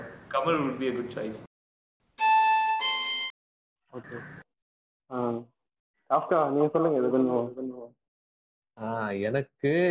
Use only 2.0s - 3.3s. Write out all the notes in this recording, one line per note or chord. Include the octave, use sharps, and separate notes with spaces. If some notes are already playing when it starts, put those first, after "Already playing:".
A5
C6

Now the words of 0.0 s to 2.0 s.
Kamal would be a good choice